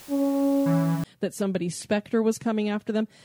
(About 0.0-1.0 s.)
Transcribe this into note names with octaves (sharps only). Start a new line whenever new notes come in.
C#4
E3